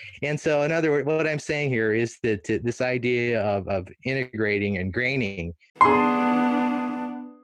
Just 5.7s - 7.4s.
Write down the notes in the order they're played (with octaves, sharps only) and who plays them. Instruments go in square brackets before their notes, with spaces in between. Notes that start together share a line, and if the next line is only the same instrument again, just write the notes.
[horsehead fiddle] B3 D4 [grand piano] G#4 C6